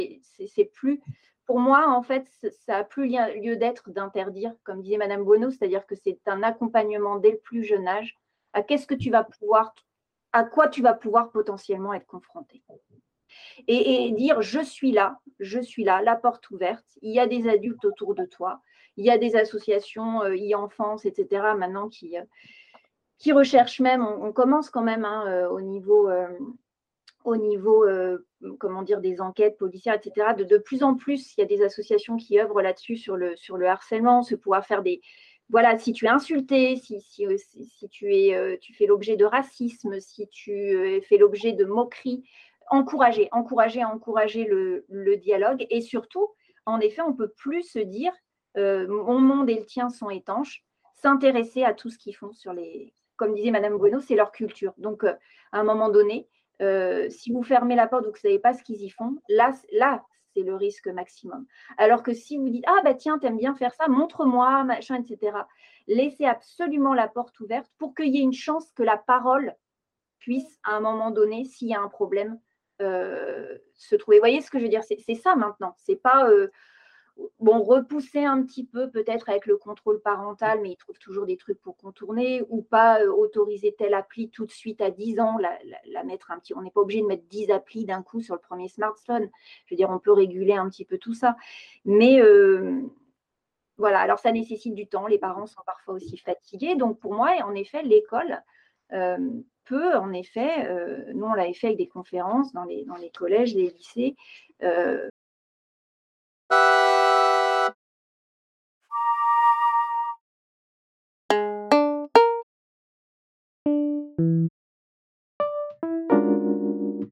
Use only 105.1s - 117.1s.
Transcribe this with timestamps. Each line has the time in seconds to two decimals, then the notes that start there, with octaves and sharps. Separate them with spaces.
106.51 G4 B4 E5 F#5 E6 F#6
108.91 A#5 D6
111.30 G#3
111.72 D4
112.15 A#4
113.66 D4
114.19 E3
115.40 D5
115.83 E4
116.10 G#3 C#4 D4 F4 F#4 A#4